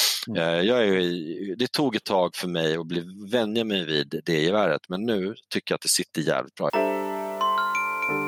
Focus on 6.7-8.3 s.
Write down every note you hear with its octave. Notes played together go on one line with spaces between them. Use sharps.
G3 D4 A4 C5 E5 A#5
C6
F6
D7
D7
D3 G3 D4 A4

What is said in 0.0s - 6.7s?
Mm. Eh, jag är, det tog ett tag för mig att bli vänja mig vid det geväret men nu tycker jag att det sitter jävligt bra.